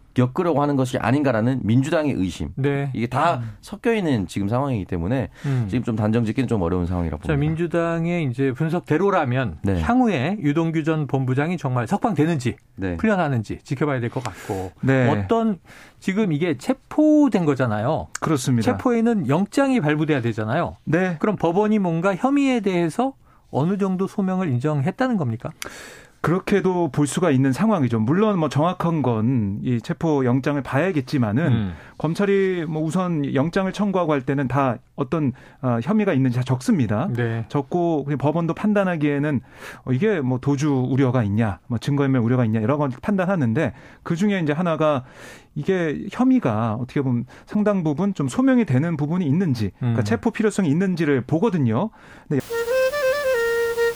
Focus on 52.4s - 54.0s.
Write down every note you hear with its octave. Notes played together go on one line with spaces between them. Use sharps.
A#4
A#4
C5
D5
C5
D5
C5
A#4
A#4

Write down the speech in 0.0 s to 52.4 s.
엮으려고 하는 것이 아닌가라는 민주당의 의심. 네. 이게 다 음. 섞여 있는 지금 상황이기 때문에 음. 지금 좀 단정 짓기는 좀 어려운 상황이라고 봅니다. 자, 민주당의 이제 분석대로라면 네. 향후에 유동규 전 본부장이 정말 석방되는지 네. 풀려나는지 지켜봐야 될것 같고 네. 어떤 지금 이게 체포된 거잖아요. 그렇습니다. 체포에는 영장이 발부돼야 되잖아요. 네. 그럼 법원이 뭔가 혐의에 대해서 어느 정도 소명을 인정했다는 겁니까? 그렇게도 볼 수가 있는 상황이죠. 물론 뭐 정확한 건이 체포 영장을 봐야겠지만은 음. 검찰이 뭐 우선 영장을 청구하고 할 때는 다 어떤 어, 혐의가 있는지 다 적습니다. 네. 적고 법원도 판단하기에는 어, 이게 뭐 도주 우려가 있냐, 뭐 증거인멸 우려가 있냐 여러 가지 판단하는데 그 중에 이제 하나가 이게 혐의가 어떻게 보면 상당 부분 좀 소명이 되는 부분이 있는지, 그러니까 음. 체포 필요성이 있는지를 보거든요. 근데